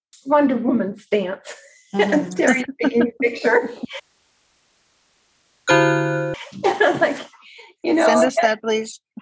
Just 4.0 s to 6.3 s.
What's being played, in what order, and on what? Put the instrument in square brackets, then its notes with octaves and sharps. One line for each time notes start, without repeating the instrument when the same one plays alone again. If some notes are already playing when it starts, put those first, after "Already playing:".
[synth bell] D3 E4 F#4 C5 F6 F#6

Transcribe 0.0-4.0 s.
Wonder Woman stance. and Terry's taking a picture,